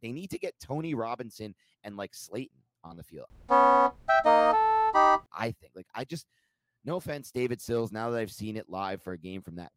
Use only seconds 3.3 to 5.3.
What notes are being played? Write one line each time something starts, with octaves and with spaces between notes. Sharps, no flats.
B3 C#4
E5 G5
A#3 D#4 D#5
A4
D#4 G4 B5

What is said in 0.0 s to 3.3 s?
They need to get Toney Robinson and like Slayton on the field.